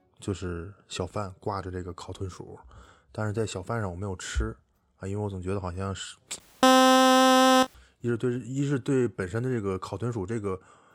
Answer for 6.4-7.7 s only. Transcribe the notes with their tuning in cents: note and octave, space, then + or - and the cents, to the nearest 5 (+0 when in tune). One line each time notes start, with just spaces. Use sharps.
C4 -15